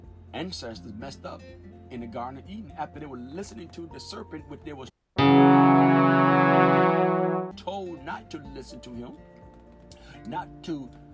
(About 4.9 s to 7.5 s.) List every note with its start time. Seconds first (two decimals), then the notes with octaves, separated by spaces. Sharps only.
5.18 C#3 E3 F#3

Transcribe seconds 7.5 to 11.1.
told not to listen to him, not to